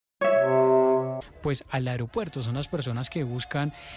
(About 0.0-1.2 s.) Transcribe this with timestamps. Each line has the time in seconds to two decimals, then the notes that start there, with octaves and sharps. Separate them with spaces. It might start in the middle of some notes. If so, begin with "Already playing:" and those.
0.21 C#5 E5
0.38 C3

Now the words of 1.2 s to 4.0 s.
pues al aeropuerto. Son las personas que buscan